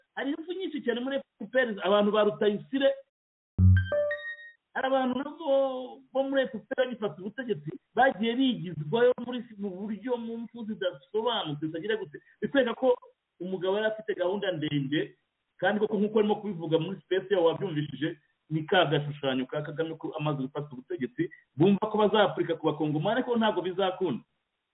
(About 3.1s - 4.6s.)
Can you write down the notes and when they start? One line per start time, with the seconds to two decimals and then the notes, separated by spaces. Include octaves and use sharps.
3.59 F#2
3.77 G6
3.92 D5
4.11 A#6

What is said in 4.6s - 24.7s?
hari abantu nabo bo muri fpr bagifata ubutegetsi bagiye bigizwayo mu buryo mu mpfu zidasobanutse zitagira gute? Bikwereka ko umugabo yari afite gahunda ndende kandi koko nk'uko arimo kubivuga muri sipesi yawe wabyumvishije ni ka gashushanyo ka kagame ko amaze gufata ubutegetsi bumva ko bazapurika ku bakongomani ariko ntabwo bizakunda.